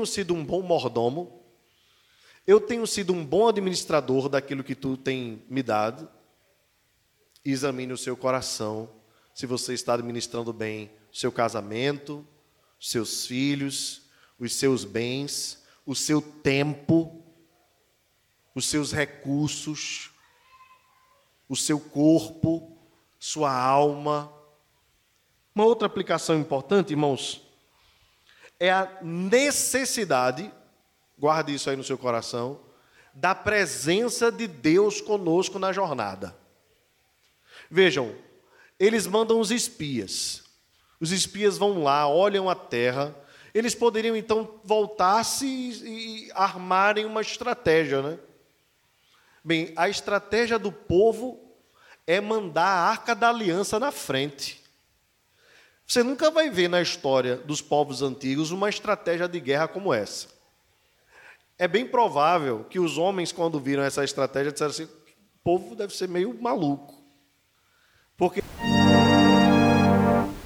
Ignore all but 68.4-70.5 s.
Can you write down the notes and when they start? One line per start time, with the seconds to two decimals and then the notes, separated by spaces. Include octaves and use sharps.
68.59 G2 D3 G3 A#3 A#5
69.42 G#5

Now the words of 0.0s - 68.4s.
sido um bom mordomo? Eu tenho sido um bom administrador daquilo que tu tem me dado? examine o seu coração, se você está administrando bem o seu casamento, seus filhos, os seus bens, o seu tempo, os seus recursos, o seu corpo, sua alma. Uma outra aplicação importante, irmãos, é a necessidade, guarde isso aí no seu coração, da presença de Deus conosco na jornada. Vejam, eles mandam os espias. Os espias vão lá, olham a terra. Eles poderiam então voltar-se e, armarem uma estratégia, né? Bem, a estratégia do povo é mandar a arca da aliança na frente. Você nunca vai ver na história dos povos antigos uma estratégia de guerra como essa. É bem provável que os homens, quando viram essa estratégia, disseram assim: o povo deve ser meio maluco. Porque